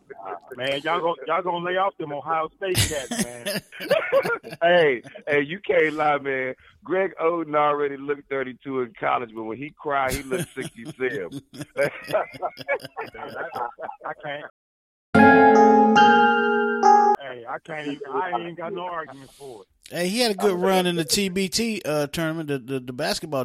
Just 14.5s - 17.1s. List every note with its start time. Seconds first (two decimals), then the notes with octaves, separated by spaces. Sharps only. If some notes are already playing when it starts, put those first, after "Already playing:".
15.14 A3 C4 C#4 F5 G#5
15.55 G#4
15.96 A#3 G#4 F6 G6
16.83 G4 G#4